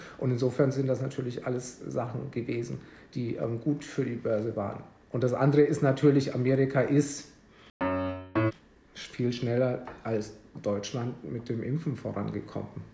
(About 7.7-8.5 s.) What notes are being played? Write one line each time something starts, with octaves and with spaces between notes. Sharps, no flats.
F#2
A2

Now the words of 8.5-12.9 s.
viel schneller als Deutschland mit dem Impfen vorangekommen.